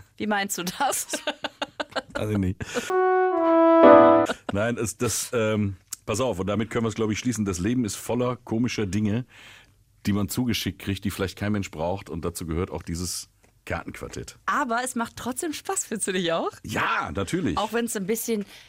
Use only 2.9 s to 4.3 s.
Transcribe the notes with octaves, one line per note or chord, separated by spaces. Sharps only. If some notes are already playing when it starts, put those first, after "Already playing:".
Already playing: F#4
E4
B3 D4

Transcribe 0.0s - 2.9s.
Wie meinst du das? Also nicht.